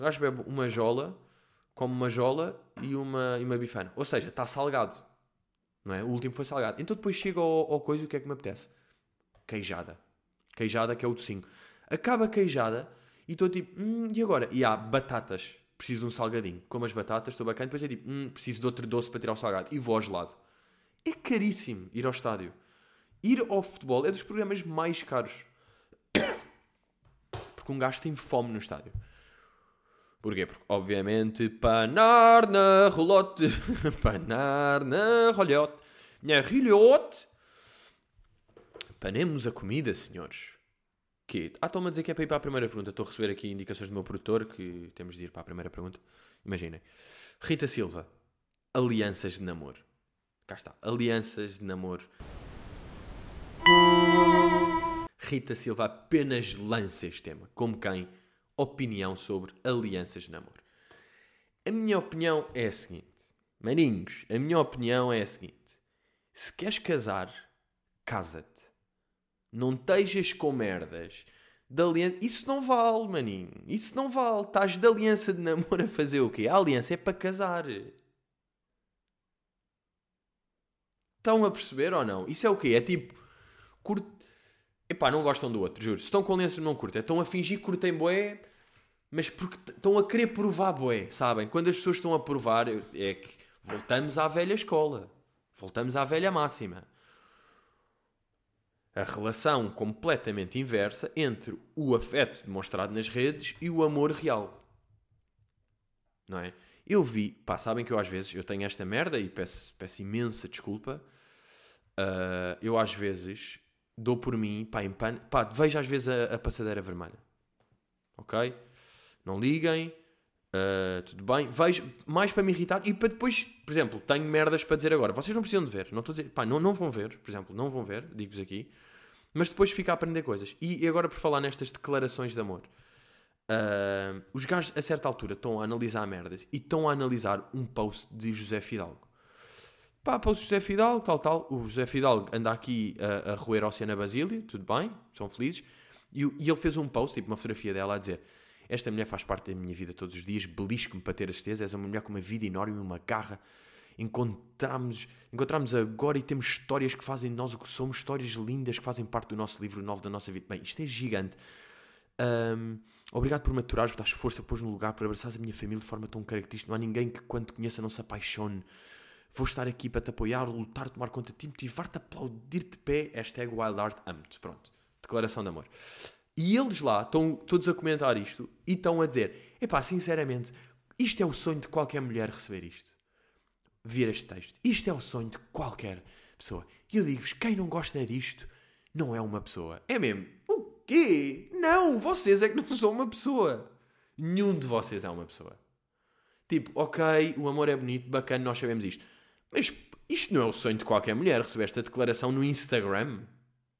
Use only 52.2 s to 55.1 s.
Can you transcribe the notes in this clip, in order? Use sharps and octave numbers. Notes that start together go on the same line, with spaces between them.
F3 E4 B5